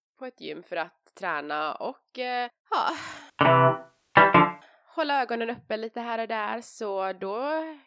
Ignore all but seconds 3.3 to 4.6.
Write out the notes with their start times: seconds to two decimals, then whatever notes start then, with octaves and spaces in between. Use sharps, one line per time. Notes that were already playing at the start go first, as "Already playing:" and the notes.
3.41 D3
3.45 C3 E3
4.17 E3 G3
4.34 D3 F3